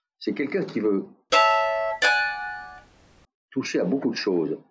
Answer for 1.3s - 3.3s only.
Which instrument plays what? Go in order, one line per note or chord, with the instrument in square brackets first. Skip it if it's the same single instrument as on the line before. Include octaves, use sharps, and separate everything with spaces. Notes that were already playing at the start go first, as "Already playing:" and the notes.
[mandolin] C#5 E5 A5
D5 F#5 G#5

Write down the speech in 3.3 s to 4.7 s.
toucher à beaucoup de choses.